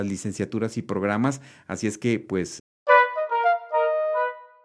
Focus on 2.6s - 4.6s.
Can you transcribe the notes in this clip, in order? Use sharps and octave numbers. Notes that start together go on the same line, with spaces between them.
B4 D5
D#5
A#4
F5
A#4 D#5
B4